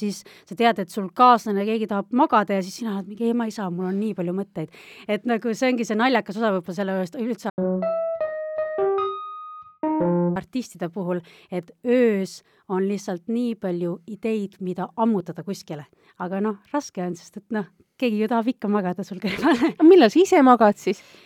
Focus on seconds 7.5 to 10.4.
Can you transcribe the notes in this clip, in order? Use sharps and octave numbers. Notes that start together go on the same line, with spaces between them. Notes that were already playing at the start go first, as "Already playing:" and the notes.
F#3
E5
D#5
D#5
G4
D#6
D#4
F3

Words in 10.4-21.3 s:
artistide puhul, et öös on lihtsalt nii palju ideid, mida ammutada kuskile. aga noh, raske on, sest et noh, keegi ju tahab ikka magada sul kõrval. millal sa ise magad siis?